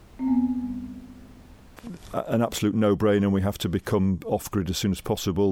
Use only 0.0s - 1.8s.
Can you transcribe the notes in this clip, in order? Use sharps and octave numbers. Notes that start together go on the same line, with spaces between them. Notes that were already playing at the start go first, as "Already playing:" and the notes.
C4
E2 B3
G3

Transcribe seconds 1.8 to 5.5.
an absolute no-brainer and we have to become off-grid as soon as possible.